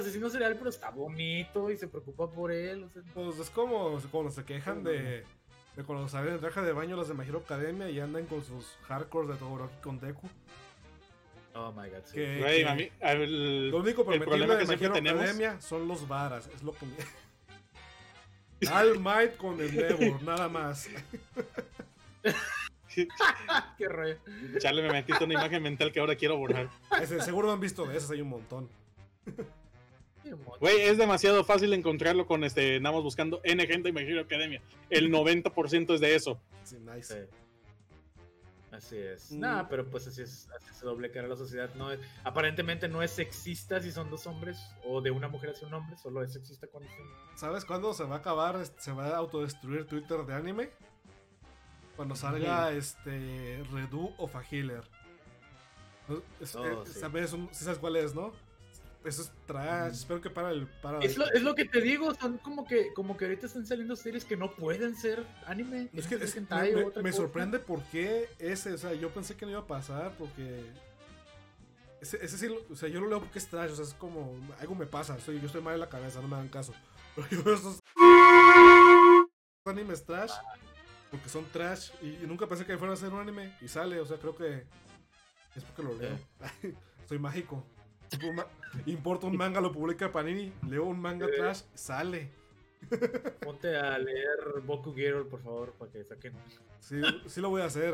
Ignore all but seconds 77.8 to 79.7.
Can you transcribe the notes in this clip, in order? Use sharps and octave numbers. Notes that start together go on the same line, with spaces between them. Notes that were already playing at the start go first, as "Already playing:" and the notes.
F4 B5 C#6